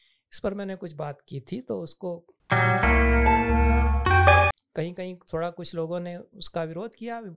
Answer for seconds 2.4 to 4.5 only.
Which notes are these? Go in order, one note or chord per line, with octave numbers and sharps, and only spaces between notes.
A#2 F#3 G3
C2 A2 A3 A#3
A5
C#2
F2 F#4 G5
G4 D5 G#5